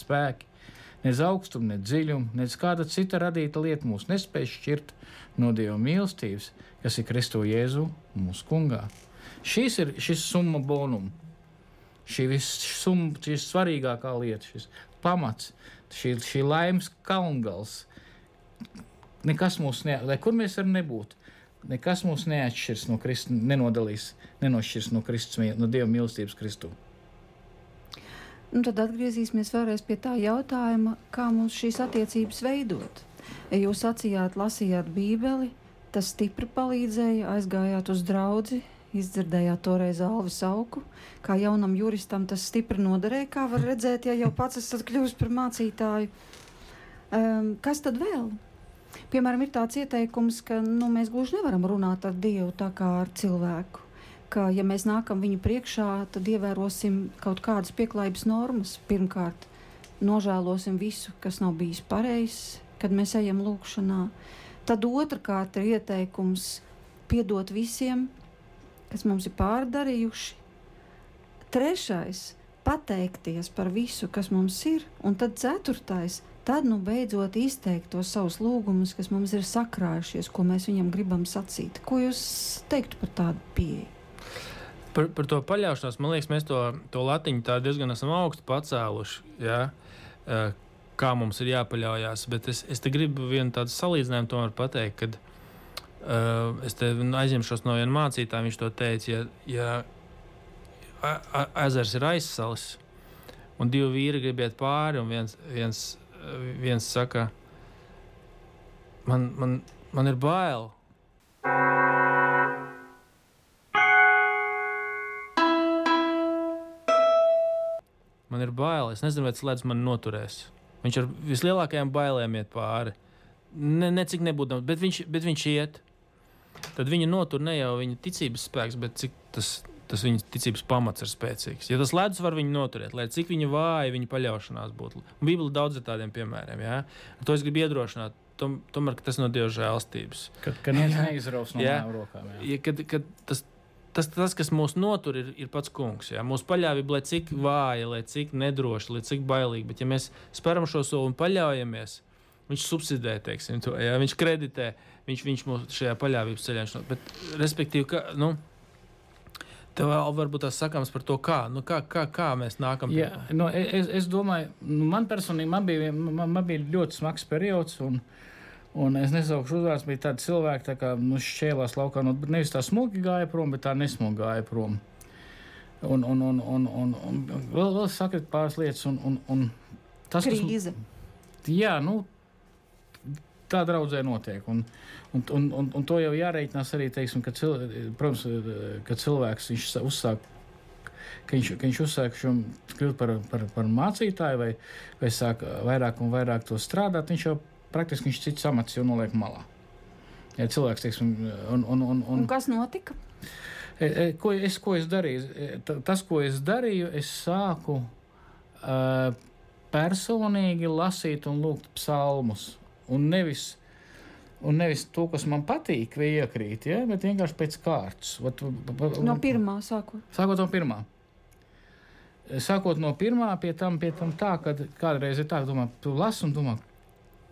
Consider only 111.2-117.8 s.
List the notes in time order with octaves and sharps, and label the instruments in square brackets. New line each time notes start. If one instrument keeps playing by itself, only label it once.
[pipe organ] C#3 C4 F#4 B4 C5
[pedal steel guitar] G#4 F#5 [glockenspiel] C#6 C7 C#7
[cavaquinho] E4
E4
E5